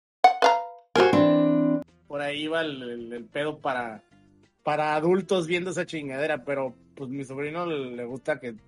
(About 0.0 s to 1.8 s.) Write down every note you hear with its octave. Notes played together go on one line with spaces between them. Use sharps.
F#5
B4 F5 A#5
F#4 G4 A#4 C5 G#5
E3 C4 D4